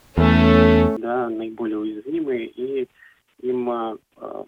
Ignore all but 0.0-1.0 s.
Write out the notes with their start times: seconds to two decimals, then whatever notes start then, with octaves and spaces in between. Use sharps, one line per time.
0.18 E2 A3 C#4